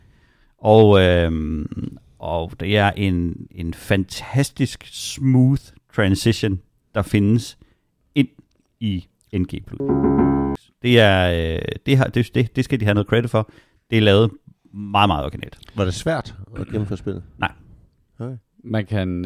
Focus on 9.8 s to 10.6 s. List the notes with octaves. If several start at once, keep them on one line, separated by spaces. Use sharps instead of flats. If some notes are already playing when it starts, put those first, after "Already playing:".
Already playing: C#3
C#2
C#2
C#2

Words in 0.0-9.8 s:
Og, øh, og det er en, en fantastisk smooth transition, der findes ind i NG+.